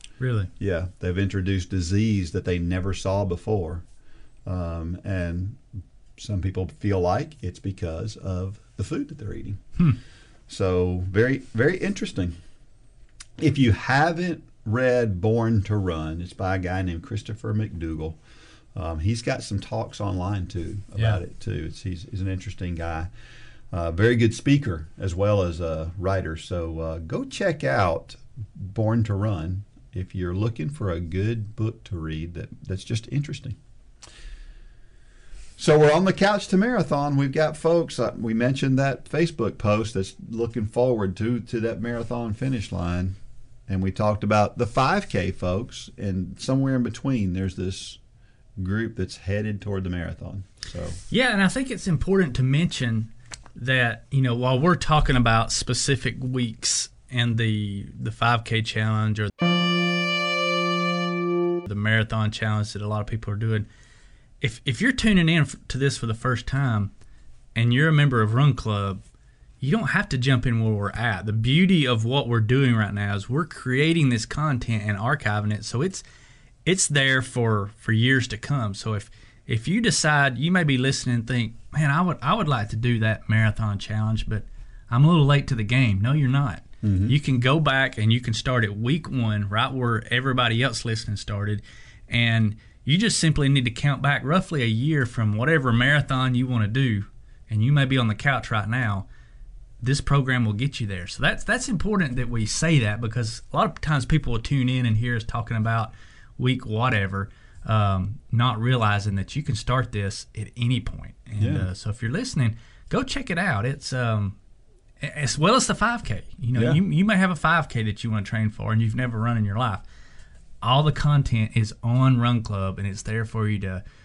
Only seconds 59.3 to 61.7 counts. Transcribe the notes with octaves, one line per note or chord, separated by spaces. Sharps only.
F3 D5